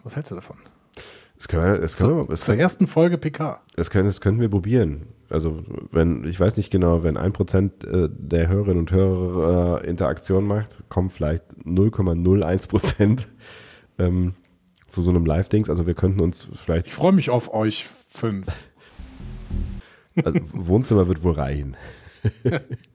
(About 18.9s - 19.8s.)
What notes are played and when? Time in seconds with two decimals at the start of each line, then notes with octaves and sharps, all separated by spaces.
18.99 C4
19.20 E1
19.50 D#1
19.63 A1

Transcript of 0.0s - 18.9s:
Was hältst du davon? Das können wir, das können wir, das zur ersten Folge PK. Das können, das können wir probieren. Also wenn, ich weiß nicht genau, wenn ein Prozent äh, der Hörerinnen und Hörer äh, Interaktion macht, kommen vielleicht 0,01 Prozent ähm, zu so einem Live-Dings. Also wir könnten uns vielleicht. Ich freue mich auf euch fünf.